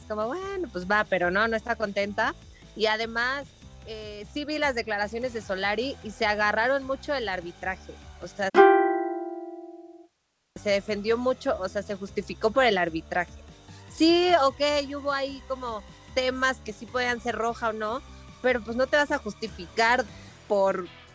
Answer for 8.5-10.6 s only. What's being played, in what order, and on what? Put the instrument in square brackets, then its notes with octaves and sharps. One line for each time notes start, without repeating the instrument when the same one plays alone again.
[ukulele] E4 F4 G4